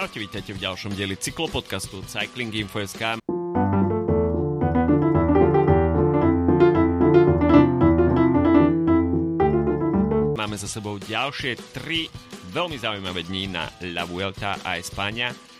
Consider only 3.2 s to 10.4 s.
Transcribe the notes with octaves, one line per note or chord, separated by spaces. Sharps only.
F3
G2 B3
G3
F3
A3
E2 A3
D3 F3
E2 B3
B3
D3 F3 D4
E4
E2 E4
D4
G4
D3 F3 F4
G4
E2 G4
D3 F3
D4
F2 E4
D3 F3
F4
F2 E4
D3 F3 E4
F4
E2 F4
D4
E4
C3 F3 D4
E2 E4
F4
C3 F3
E4
F2 D4
E4
D4
E3
F2 E4
E3
D2 G4
F4
D3 F3 F4
E4
D2 G3
A3
D3